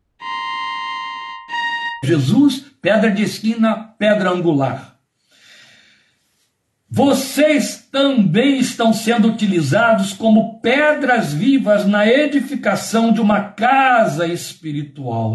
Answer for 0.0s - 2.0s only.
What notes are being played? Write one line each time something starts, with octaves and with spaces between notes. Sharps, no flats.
A#5 C6
A#5 A#6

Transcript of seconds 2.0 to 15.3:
Jesus, pedra de esquina, pedra angular. Vocês também estão sendo utilizados como pedras vivas na edificação de uma casa espiritual.